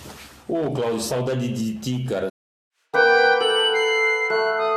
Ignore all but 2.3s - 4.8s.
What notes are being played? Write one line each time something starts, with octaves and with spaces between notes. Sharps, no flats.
A#3 B4 F#5 G5
A4 F#7
C7
A3 F#6
D#6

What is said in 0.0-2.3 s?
Ô, oh, Cláudio, saudade de ti, cara.